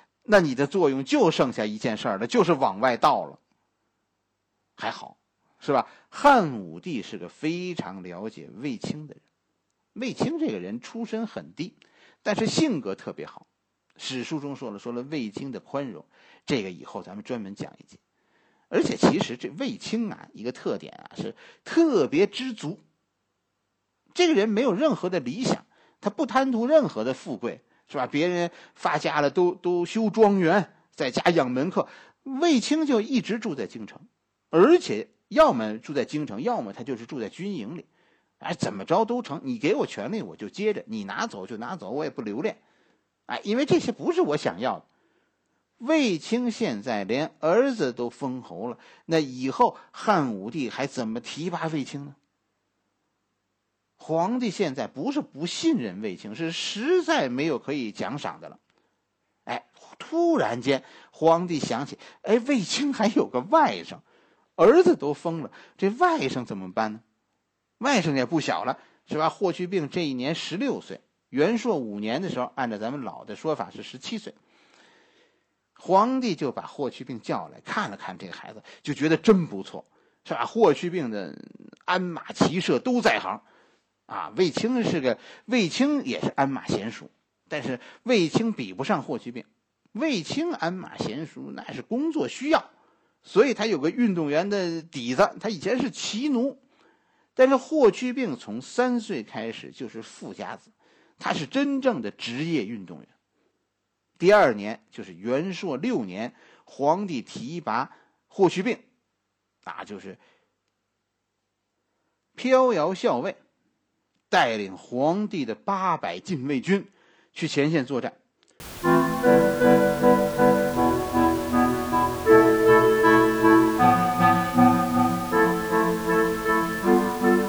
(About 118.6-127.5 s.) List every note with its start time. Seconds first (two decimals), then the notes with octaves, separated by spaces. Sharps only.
118.84 E3 A3 C4 F4
119.22 D3 G3 B3 E4 B4
119.61 D3 G3 B3 E4 B4
119.98 D3 G3 B3 E4 B4
120.36 D3 G3 B3 E4 B4
120.74 E2 B2 B3 E4
121.12 E2 B2 B3 E4
121.50 E2 B2 B3 E4
121.89 E2 B2 B3 E4
122.26 B2 A3 E4 A4
122.65 B2 A3 E4 A4
123.03 B2 A3 E4 A4
123.40 B2 A3 E4 A4
123.78 A2 F3 B3
124.17 A2 F3 B3
124.54 A2 F3 B3
124.92 A2 F3 B3
125.30 F3 A3 E4 A4
125.68 F3 A3 E4 A4
126.07 F3 A3 E4 A4
126.44 F3 A3 E4 A4
126.82 G3 B3 F4 A4
127.20 G3 B3 F4 A4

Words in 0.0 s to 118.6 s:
那你的作用就剩下一件事了，就是往外倒了。还好，是吧？汉武帝是个非常了解卫青的人。卫青这个人出身很低，但是性格特别好。史书中说了，说了卫青的宽容，这个以后咱们专门讲一讲。而且，其实这卫青啊，一个特点啊，是特别知足。这个人没有任何的理想，他不贪图任何的富贵。是吧？别人发家了，都都修庄园，在家养门客。卫青就一直住在京城，而且要么住在京城，要么他就是住在军营里。哎，怎么着都成，你给我权利，我就接着；你拿走就拿走，我也不留恋。哎，因为这些不是我想要的。卫青现在连儿子都封侯了，那以后汉武帝还怎么提拔卫青呢？皇帝现在不是不信任卫青，是实在没有可以奖赏的了。哎，突然间，皇帝想起，哎，卫青还有个外甥，儿子都疯了，这外甥怎么办呢？外甥也不小了，是吧？霍去病这一年十六岁，元朔五年的时候，按照咱们老的说法是十七岁。皇帝就把霍去病叫来看了看这个孩子，就觉得真不错，是吧？霍去病的鞍马骑射都在行。啊，卫青是个卫青，也是鞍马娴熟，但是卫青比不上霍去病。卫青鞍马娴熟，那是工作需要，所以他有个运动员的底子。他以前是骑奴，但是霍去病从三岁开始就是富家子，他是真正的职业运动员。第二年就是元朔六年，皇帝提拔霍去病，那就是飘摇校尉。带领皇帝的八百禁卫军去前线作战，